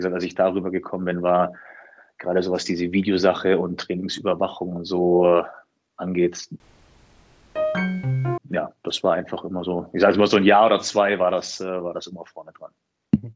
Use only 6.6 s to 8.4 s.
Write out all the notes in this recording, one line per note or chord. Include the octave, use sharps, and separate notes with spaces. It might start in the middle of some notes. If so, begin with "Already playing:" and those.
D#5
F#3 G6 C#7
C3
F4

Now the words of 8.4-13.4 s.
ja, das war einfach immer so, ich sage mal so ein Jahr oder zwei war das, äh, war das immer vorne dran.